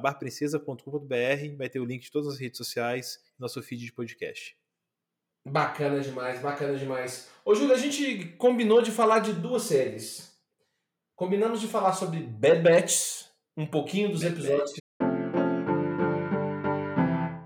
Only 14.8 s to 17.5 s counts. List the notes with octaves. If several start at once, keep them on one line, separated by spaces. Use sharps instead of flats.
C3 F3 A3 C#4
C3 F3 A3 C#4
G2 D3 F3
G2 D3 F3
G2 D3 G3
G2 D3 G3
F2 C3 E3